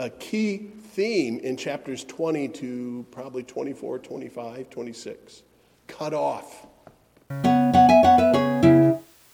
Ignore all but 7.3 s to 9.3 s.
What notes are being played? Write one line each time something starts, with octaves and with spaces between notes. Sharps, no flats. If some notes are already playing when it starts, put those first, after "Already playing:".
Already playing: C#3
B3 C#5 F#5
B3 C#5 F#5
E5 G#5
B3 C#5 F#5
B4 E5
C#3 G#4 C#5
C#3 E4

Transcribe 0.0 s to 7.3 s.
a key theme in chapters 20 to probably 24, 25, 26. Cut off.